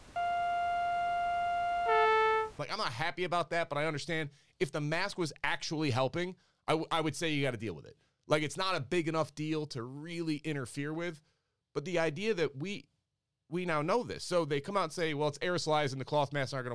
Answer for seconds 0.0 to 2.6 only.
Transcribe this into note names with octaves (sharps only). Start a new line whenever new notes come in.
F5
A4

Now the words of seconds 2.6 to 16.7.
Like, I'm not happy about that, but I understand if the mask was actually helping, I, w- I would say you got to deal with it. Like, it's not a big enough deal to really interfere with. But the idea that we we now know this. So they come out and say, well, it's aerosolized and the cloth masks aren't going